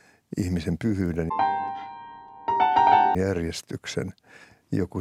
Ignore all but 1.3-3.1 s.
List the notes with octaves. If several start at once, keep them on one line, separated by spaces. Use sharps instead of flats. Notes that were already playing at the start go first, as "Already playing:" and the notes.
Already playing: A5 C6
G5 A#5
A#5
F#5 A5
G5 A#5
G5
F#5 A5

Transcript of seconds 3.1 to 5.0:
järjestyksen. Joku